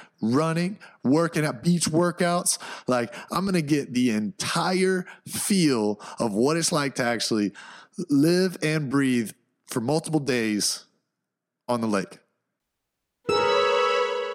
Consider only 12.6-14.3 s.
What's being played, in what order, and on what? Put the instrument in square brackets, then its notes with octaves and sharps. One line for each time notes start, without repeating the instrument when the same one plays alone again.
[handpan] G#4 A#4 [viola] B4 [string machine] C#5 B5 [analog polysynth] E6